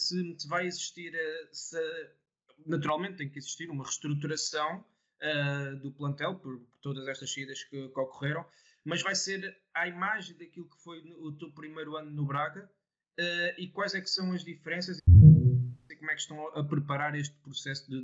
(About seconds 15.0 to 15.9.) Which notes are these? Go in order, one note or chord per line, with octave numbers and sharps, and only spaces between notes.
F2
G#2
D#3
B2